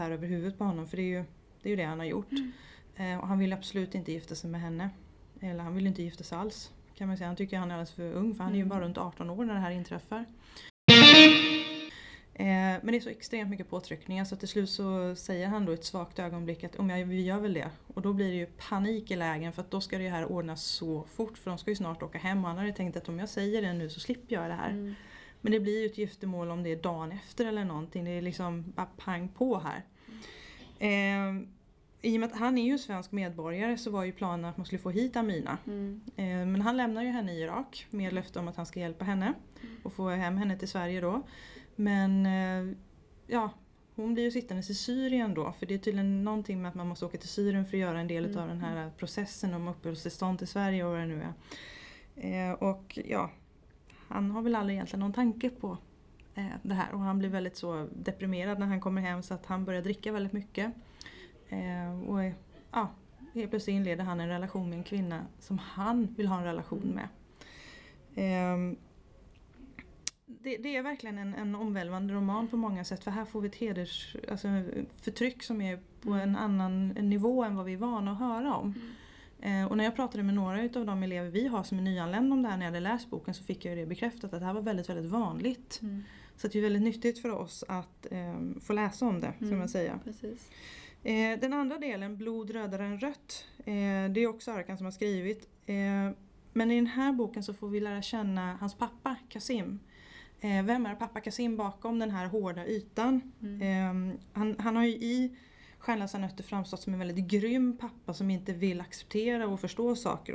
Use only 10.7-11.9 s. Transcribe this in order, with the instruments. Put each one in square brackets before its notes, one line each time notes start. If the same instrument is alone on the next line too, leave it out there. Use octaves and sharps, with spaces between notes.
[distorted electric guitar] A#3
D4
D#4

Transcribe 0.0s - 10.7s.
här över huvudet på honom för det är ju det, är ju det han har gjort. Eh, och han vill absolut inte gifta sig med henne. Eller han vill inte gifta sig alls. Kan man säga. Han tycker han är alldeles för ung för han är ju Mm. bara runt 18 år när det här inträffar.